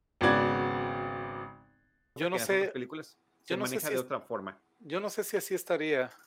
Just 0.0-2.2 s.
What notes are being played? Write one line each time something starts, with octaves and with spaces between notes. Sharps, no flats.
G#1 C#3 B3 F#4 D5 G#6